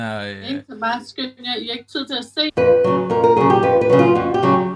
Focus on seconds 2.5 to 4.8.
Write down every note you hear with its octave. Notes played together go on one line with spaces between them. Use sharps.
F2 B4
C#3 F#3
F2 A#4
A#4
C#3 F#3 G#4
G4
F2 B4
B4
C#3 F#3
F4
F2 F#4
G4
C#3 F#3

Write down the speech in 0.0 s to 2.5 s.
er... Øh, Ikke? Så bare skynd jer. I har ikke tid til at se